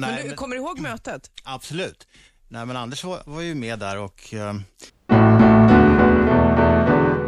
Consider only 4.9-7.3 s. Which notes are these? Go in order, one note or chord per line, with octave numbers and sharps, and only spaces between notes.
A1 A2 A3 F#4
A1 A2 A3 F#4
E1 D2 D3 B3 F#4
E1 D2 D3 B3 F#4
E2 B2 A3
E2 B2 A3
E1 E2 D3 B3 F#4